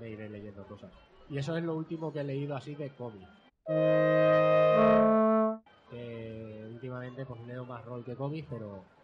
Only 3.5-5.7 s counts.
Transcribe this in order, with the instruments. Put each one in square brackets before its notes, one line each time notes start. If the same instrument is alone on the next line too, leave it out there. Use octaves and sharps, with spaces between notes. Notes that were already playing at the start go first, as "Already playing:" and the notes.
[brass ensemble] D#3 C5 D#5
[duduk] A3